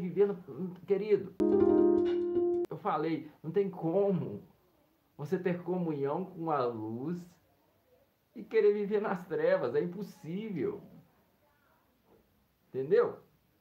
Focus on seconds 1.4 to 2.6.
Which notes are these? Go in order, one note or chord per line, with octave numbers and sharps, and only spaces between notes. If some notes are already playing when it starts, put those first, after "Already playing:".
Already playing: G#3 D#4 F4
G4
F4
D#4
F4
F4